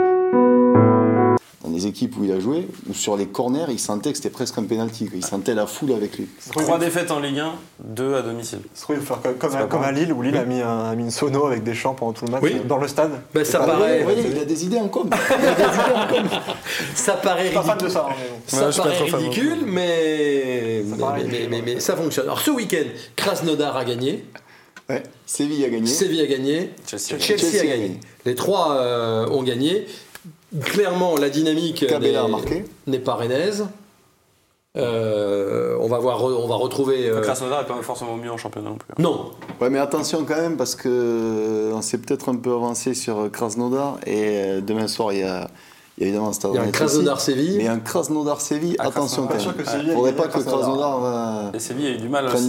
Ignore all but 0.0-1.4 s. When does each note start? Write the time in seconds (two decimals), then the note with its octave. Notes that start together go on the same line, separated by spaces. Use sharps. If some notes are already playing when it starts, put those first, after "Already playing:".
Already playing: F#4
0.33 B3
0.75 A2
1.16 F#4